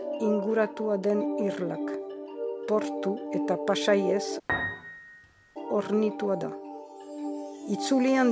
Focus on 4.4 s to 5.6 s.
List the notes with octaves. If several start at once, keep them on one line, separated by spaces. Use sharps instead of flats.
A#6